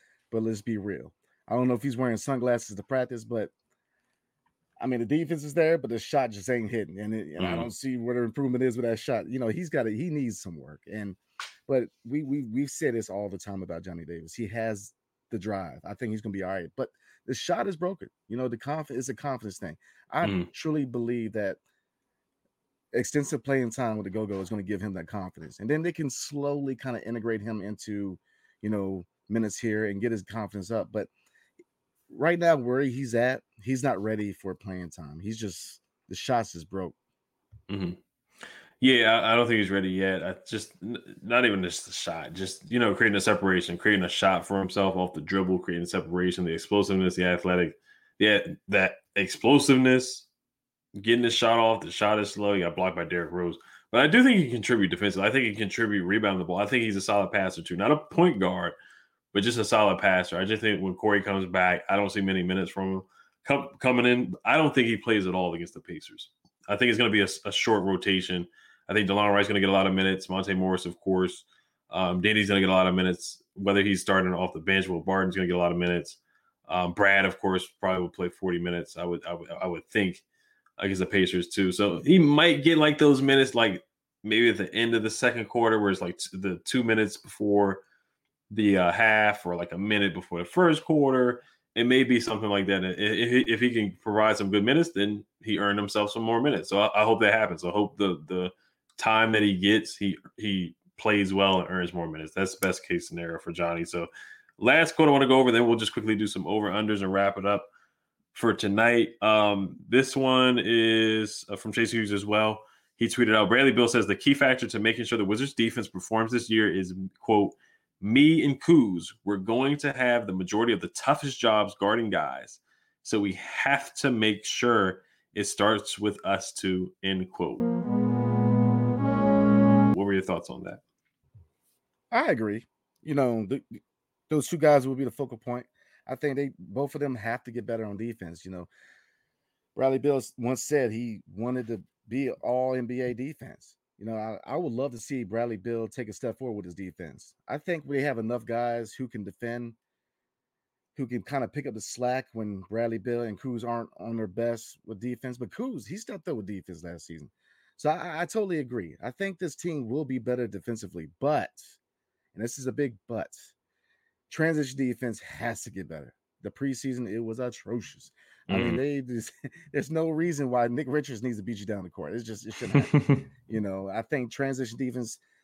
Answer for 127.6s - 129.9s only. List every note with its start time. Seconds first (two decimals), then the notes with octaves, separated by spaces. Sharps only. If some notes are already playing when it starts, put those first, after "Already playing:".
Already playing: F3 A#3
127.86 A#2 G#3 B3
129.00 A#2 G#3 C#4